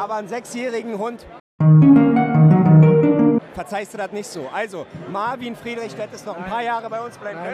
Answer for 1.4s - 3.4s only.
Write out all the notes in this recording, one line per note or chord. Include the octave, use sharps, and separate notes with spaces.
D#3
C#4
A#3
F#5
D#3
F#3
D#3
A#4
D4
A#3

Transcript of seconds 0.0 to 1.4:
aber einen sechsjährigen Hund